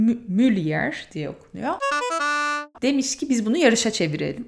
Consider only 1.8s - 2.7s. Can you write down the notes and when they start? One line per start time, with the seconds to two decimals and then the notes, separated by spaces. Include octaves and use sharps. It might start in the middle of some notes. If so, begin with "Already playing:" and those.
1.82 C#5
1.91 D4
2.01 B4
2.10 E4
2.20 D4